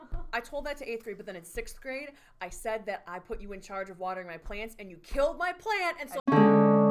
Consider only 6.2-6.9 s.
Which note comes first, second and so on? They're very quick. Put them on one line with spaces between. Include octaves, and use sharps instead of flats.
C#4 D3 G#3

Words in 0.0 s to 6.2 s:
I told that to eighth grade, but then in sixth grade, I said that I put you in charge of watering my plants, and you killed my plant, and so